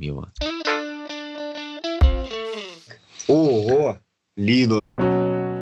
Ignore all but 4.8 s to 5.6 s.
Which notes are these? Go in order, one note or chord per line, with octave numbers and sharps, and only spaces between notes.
B2 F#3 C#4 F#4